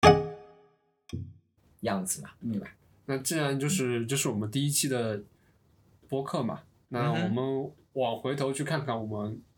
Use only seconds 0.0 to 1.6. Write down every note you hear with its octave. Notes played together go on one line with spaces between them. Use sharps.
G4 G#4 D#5 F#5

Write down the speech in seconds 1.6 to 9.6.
样子嘛，对吧？那既然就是这是我们第一期的播客嘛，那我们往回头去看看我们